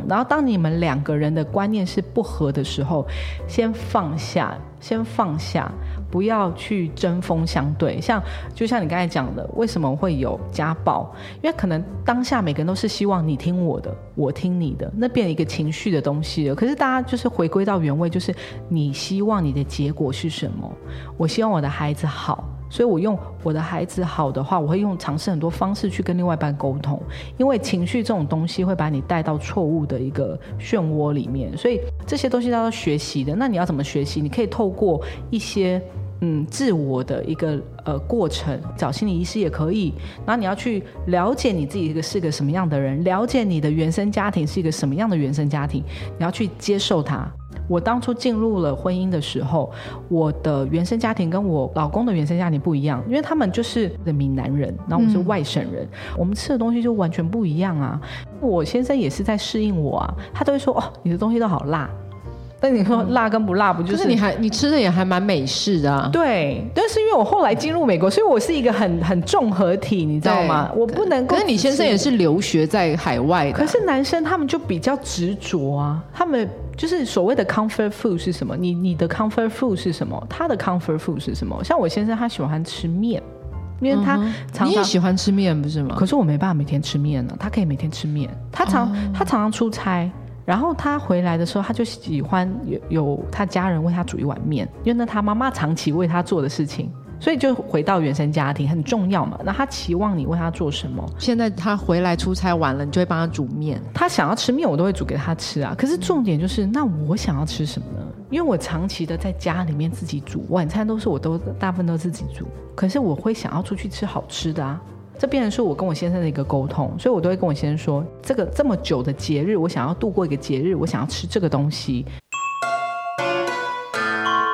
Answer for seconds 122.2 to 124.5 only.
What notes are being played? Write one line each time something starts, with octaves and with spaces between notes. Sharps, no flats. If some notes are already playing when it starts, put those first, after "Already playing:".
C#6 E7
F5
F#3 D4 F4
B4
A2 B3 F6 G6 A6
C6 C#6 F#7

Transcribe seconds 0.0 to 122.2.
然后当你们两个人的观念是不合的时候，先放下。先放下，不要去针锋相对。像就像你刚才讲的，为什么会有家暴？因为可能当下每个人都是希望你听我的，我听你的，那变一个情绪的东西了。可是大家就是回归到原位，就是你希望你的结果是什么？我希望我的孩子好。所以，我用我的孩子好的话，我会用尝试很多方式去跟另外一半沟通，因为情绪这种东西会把你带到错误的一个漩涡里面。所以这些东西都要学习的。那你要怎么学习？你可以透过一些嗯自我的一个呃过程，找心理医师也可以。然后你要去了解你自己一个是个什么样的人，了解你的原生家庭是一个什么样的原生家庭，你要去接受它。我当初进入了婚姻的时候，我的原生家庭跟我老公的原生家庭不一样，因为他们就是的闽南人，然后我们是外省人，我们吃的东西就完全不一样啊。我先生也是在适应我啊，他都会说哦，你的东西都好辣。但你说辣跟不辣，不就是你还你吃的也还蛮美式的啊？对，但是因为我后来进入美国，所以我是一个很很综合体，你知道吗？我不能。可是你先生也是留学在海外的，可是男生他们就比较执着啊，他们。就是所谓的 comfort food 是什么？你你的 comfort food 是什么？他的 comfort food 是什么？像我先生，他喜欢吃面，因为他你也喜欢吃面不是吗？可是我没办法每天吃面呢，他可以每天吃面。他常、哦他常常出差，然后他回来的时候，他就喜欢有有他家人为他煮一碗面，因为那他妈妈长期为他做的事情，所以就回到原生家庭很重要嘛。那他期望你为他做什么？现在他回来出差完了，你就会帮他煮面。他想要吃面，我都会煮给他吃啊。可是重点就是，那我想要吃什么呢？因为我长期的在家里面自己煮，晚餐都是我都大部分都自己煮。可是我会想要出去吃好吃的啊。这变成是我跟我先生的一个沟通，所以我都会跟我先生说，这个这么久的节日，我想要度过一个节日，我想要吃这个东西，